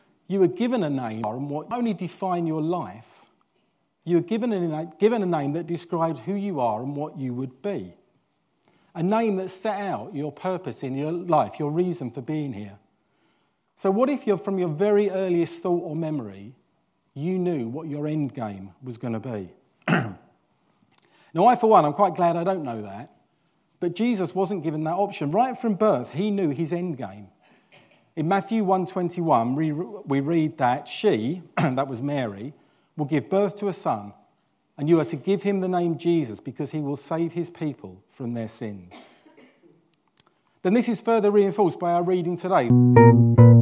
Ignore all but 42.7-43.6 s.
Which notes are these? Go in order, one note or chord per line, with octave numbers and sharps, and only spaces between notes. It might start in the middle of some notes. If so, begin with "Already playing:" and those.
Already playing: B2
A#2 A#4
A#2 B4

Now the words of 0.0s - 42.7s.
you were given a name and what only define your life? You were given a, given a name that described who you are and what you would be. A name that set out your purpose in your life, your reason for being here. So, what if you're from your very earliest thought or memory, you knew what your end game was going to be? now, I, for one, I'm quite glad I don't know that but Jesus wasn't given that option. Right from birth, he knew his end game. In Matthew 1:21, we, we read that she, that was Mary, will give birth to a son, and you are to give him the name Jesus because he will save his people from their sins. Then this is further reinforced by our reading today.